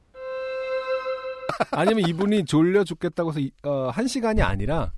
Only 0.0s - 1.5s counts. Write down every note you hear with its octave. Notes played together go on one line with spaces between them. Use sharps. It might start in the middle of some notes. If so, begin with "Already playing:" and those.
C5 E6